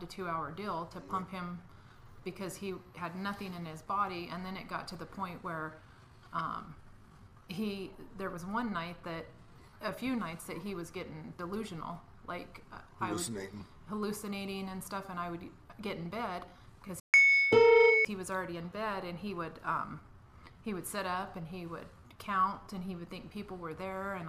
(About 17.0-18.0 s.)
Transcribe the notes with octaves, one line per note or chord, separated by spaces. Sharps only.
C#7
A4 A#4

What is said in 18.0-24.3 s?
he was already in bed and he would um, he would sit up and he would count and he would think people were there and